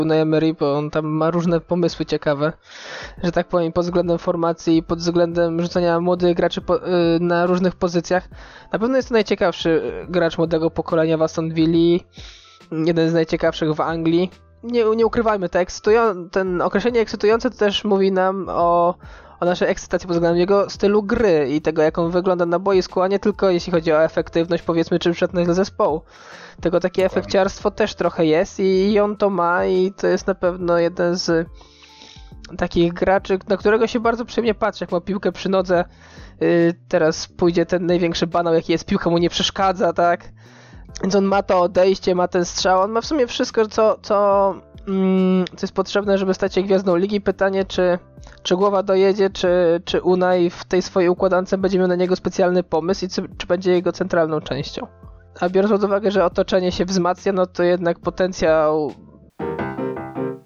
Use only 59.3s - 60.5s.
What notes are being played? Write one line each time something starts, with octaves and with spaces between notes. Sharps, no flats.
E2 D#3 G3
C2
C3 D#3 G3 C4
C2
C3 D#3 G3 C4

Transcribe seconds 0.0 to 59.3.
na Emery, bo on tam ma różne pomysły ciekawe, że tak powiem, pod względem formacji i pod względem rzucania młodych graczy po, y, na różnych pozycjach. Na pewno jest to najciekawszy gracz młodego pokolenia w Aston Villa, jeden z najciekawszych w Anglii. Nie, nie ukrywajmy, te ekscytują, ten określenie ekscytujące to też mówi nam o, o naszej ekscytacji pod względem jego stylu gry i tego, jak on wygląda na boisku, a nie tylko jeśli chodzi o efektywność, powiedzmy, czy przydatność dla zespołu. Tego takie efekciarstwo też trochę jest i on to ma i to jest na pewno jeden z takich graczy, na którego się bardzo przyjemnie patrzy, jak ma piłkę przy nodze. Yy, teraz pójdzie ten największy banał, jaki jest, piłka mu nie przeszkadza, tak? Więc on ma to odejście, ma ten strzał, on ma w sumie wszystko, co, co, mm, co jest potrzebne, żeby stać się gwiazdą ligi. Pytanie, czy, czy głowa dojedzie, czy, czy Unai w tej swojej układance będzie miał na niego specjalny pomysł i czy, czy będzie jego centralną częścią. A biorąc pod uwagę, że otoczenie się wzmacnia, no to jednak potencjał